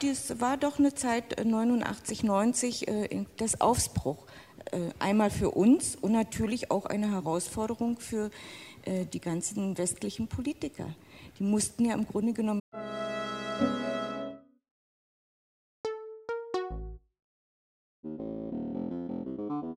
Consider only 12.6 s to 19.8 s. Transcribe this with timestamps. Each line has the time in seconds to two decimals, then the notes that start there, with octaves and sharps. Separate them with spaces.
12.74 C2 G#3 E5
13.59 B3 C#4
15.85 A4
16.29 A#4
16.54 F#4
16.71 A1
18.03 D#2
18.18 A1
18.51 D#1
18.74 F1
18.90 F2
19.08 F1
19.25 C2
19.38 G#2
19.49 D3
19.61 E2